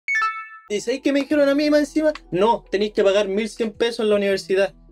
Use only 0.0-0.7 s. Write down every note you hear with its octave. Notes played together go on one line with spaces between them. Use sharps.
C#7
A6
E6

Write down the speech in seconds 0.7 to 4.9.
¿y sabéis qué me dijeron a mí más encima? No, tenéis que pagar 1100 pesos en la universidad.